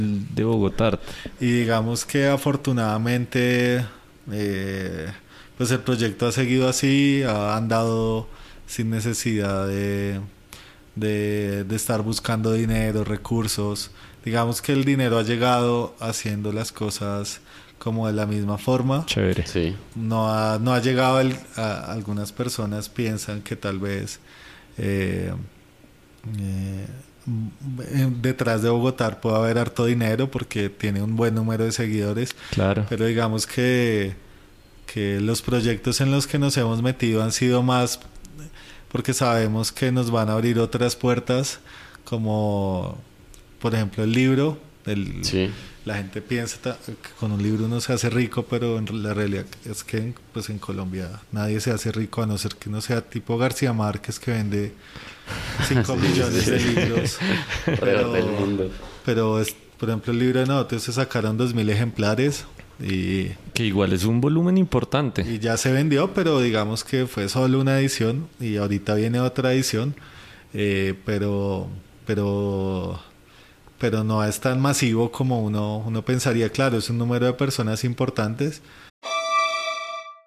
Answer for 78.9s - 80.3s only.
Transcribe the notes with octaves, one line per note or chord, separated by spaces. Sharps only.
E5 D6